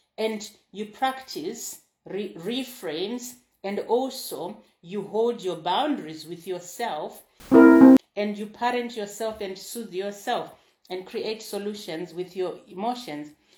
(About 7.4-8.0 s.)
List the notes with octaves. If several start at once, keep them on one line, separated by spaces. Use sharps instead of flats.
C4 E4 A#4
C4